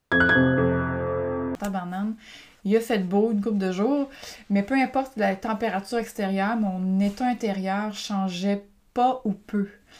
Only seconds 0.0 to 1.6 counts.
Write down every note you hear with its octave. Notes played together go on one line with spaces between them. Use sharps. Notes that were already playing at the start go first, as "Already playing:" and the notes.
F2 G#6
F#6
G#6
C3
F2